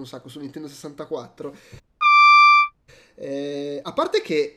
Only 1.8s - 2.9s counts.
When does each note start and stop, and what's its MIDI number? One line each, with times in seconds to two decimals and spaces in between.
2.03 2.63 86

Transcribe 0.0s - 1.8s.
un sacco su Nintendo 64.